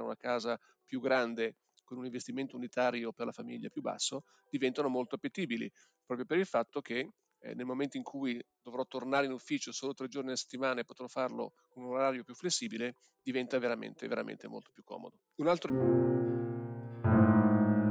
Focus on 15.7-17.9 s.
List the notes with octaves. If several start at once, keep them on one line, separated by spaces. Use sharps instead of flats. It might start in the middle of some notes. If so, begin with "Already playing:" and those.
Already playing: C3
A#2
A2
G#2